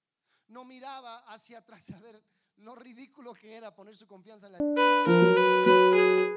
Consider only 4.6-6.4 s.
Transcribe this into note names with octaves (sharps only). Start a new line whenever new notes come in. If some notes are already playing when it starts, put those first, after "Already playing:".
Already playing: D4
B4
F3 A#4
F#3
B4
F#3 B4
G#4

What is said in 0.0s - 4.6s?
No miraba hacia atrás a ver lo ridículo que era poner su confianza en la